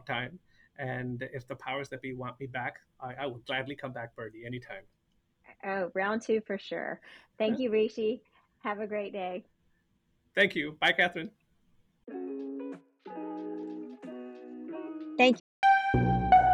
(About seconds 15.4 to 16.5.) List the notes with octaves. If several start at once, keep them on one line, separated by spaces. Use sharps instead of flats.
G5
B1
F#5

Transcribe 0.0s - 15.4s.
time. And if the powers that be want me back, I, I will gladly come back, Birdie, anytime. Oh, round two for sure. Thank you, Rishi. Have a great day. Thank you. Bye, Catherine. Thank